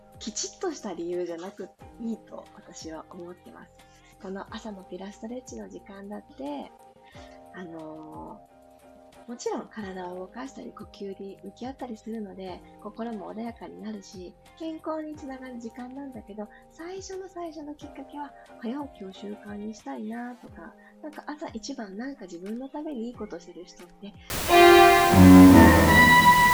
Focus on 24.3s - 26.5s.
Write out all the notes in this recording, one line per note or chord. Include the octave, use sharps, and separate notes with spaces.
F4 G4
F#2
E2 G#2
B5